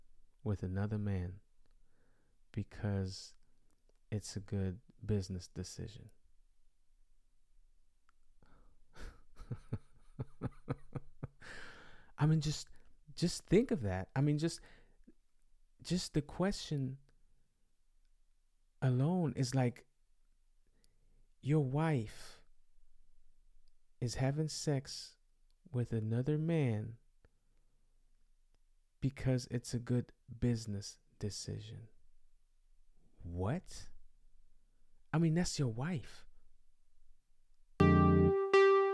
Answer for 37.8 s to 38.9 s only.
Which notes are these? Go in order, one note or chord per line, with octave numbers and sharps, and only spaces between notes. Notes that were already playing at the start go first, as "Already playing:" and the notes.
Already playing: F2 D3 G#3 G4
G4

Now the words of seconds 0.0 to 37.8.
with another man because it's a good business decision. I mean just just think of that. I mean just just the question alone is like your wife is having sex with another man because it's a good business decision. What? I mean, that's your wife.